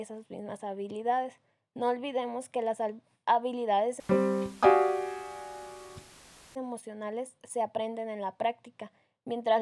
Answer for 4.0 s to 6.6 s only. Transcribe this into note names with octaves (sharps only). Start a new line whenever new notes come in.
G3 C4
F#4 G4 D5 F5 G#5 D#6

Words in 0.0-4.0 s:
esas mismas habilidades. No olvidemos que las habilidades